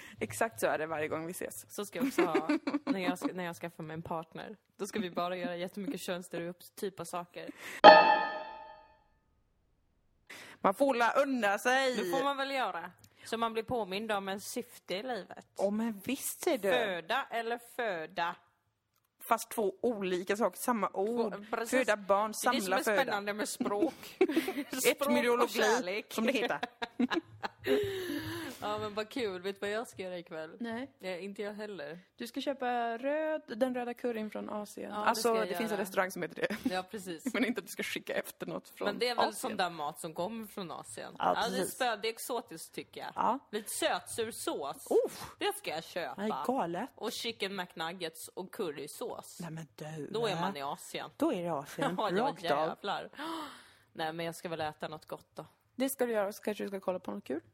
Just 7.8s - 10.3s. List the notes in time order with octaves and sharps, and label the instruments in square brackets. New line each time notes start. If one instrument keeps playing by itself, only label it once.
[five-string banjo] D#5 G#5 A5